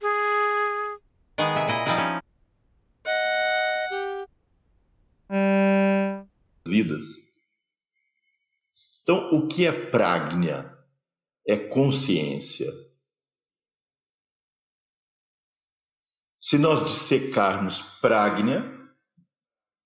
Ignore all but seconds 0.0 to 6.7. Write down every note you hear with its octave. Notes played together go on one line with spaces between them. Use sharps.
G#4
D#3 G#3 B3 G#4
C3 E5 G#5
A#2 E4 D#5
F3 G3 C4 D#4 E4
C#4
D#5 F#5
G4
G3